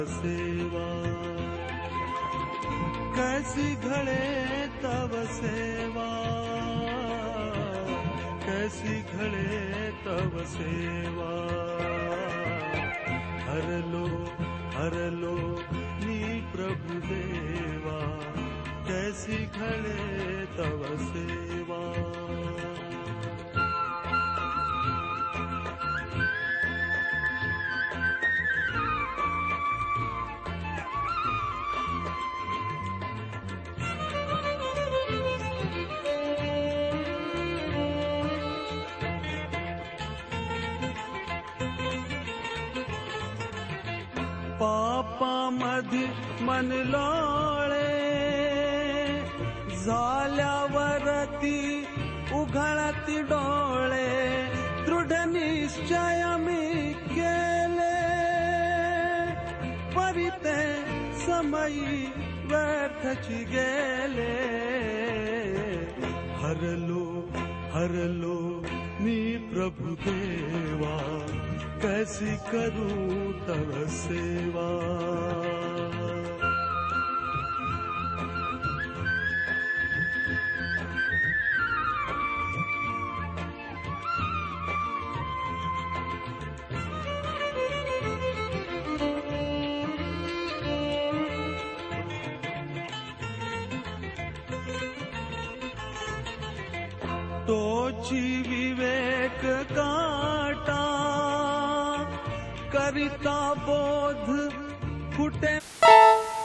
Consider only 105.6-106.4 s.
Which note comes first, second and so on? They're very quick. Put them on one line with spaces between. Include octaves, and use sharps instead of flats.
E5 A#5 A4 A5